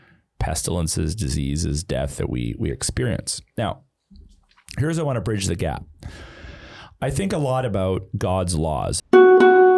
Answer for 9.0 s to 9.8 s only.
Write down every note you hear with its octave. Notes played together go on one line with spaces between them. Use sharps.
F#4
F#4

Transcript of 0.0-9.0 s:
pestilences, diseases, death that we we experience. Now, here's I want to bridge the gap. I think a lot about God's laws.